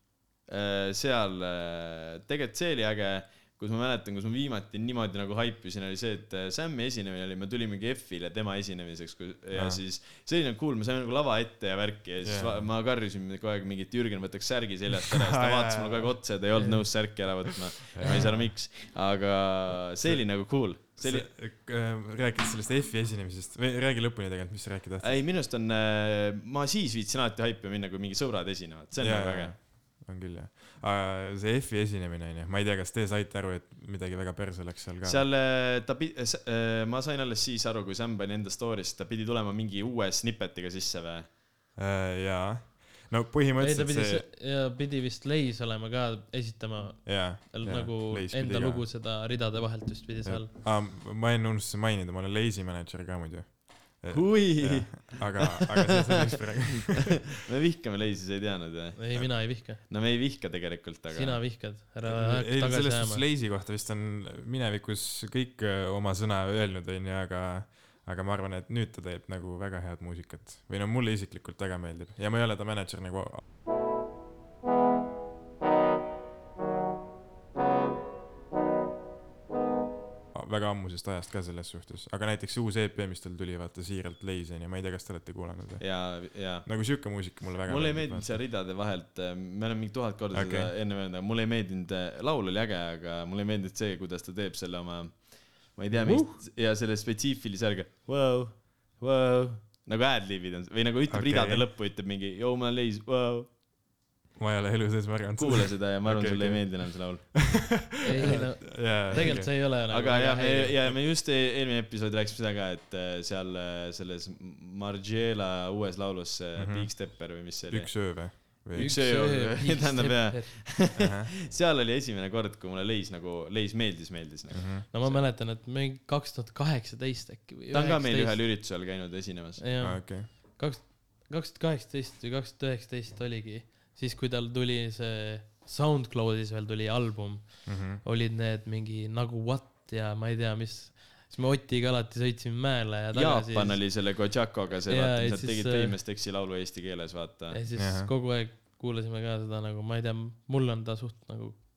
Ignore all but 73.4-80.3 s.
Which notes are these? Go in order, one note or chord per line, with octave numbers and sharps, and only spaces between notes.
B2 A3 E4
E3 G#3 B3
D#3 F#3 B3 D#4
D#2 D#3 F#3
C#2 C#3 F#3 B3 F#4
D#3 F#3 B3 D#4
G#2 D#3 G#3 B3 D#4